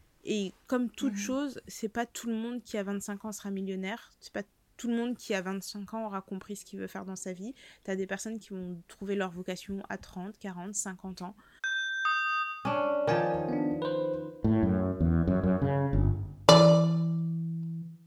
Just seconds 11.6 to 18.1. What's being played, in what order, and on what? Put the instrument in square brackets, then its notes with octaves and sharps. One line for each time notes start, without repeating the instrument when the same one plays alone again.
[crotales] G6
D#6
[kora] C#4 D4
[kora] D#3 F3 [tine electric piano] A#4 D5 G#5
[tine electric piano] B3 D4
B4 C5
[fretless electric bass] A2
F#2
E2
F#2
F#2
C#3
G1
[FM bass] E3 [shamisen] D5